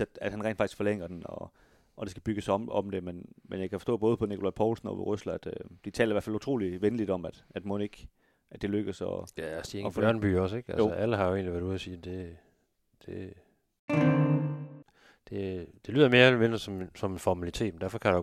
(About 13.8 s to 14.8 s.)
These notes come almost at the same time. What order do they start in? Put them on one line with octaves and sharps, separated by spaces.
D4 D#3 D3 C4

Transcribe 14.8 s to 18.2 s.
det, det lyder mere eller mindre som, som en formalitet, men derfor kan der jo